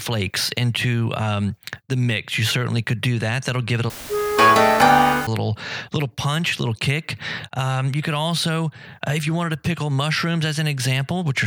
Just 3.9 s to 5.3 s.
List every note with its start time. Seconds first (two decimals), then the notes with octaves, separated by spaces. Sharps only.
4.10 G#4
4.38 A2 B4 C#5 G#5
4.56 A3 D4 D#5 G5
4.80 D2 A#3 B3 D5 G5